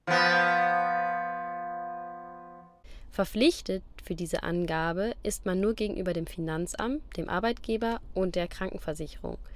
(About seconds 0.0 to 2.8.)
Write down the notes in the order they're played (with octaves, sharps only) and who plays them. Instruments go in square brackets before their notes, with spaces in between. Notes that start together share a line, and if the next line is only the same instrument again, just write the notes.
[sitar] F3 B3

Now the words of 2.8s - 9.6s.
Verpflichtet für diese Angabe ist man nur gegenüber dem Finanzamt, dem Arbeitgeber und der Krankenversicherung.